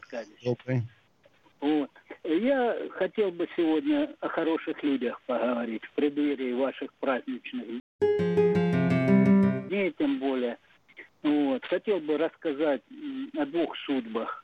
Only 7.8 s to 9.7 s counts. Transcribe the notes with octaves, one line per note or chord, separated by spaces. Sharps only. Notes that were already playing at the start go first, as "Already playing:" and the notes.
G#4
F3
G#4
F3
C3
C3
G3
G3
C3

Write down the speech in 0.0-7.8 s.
Аркадьевич. Добрый. Вот. Я хотел бы сегодня о хороших людях поговорить в преддверии ваших праздничных